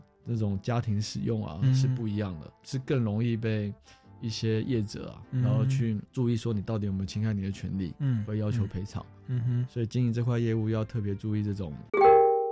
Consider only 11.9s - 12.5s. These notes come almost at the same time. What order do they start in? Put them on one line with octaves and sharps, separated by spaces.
G#4 G4 G5 A#4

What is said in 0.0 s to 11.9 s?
那种家庭使用啊、嗯。是不一样的，是更容易被一些业者啊，嗯然后去注意说你到底有没有侵害你的权利，嗯会要求赔偿。嗯哼。所以经营这块业务要特别注意这种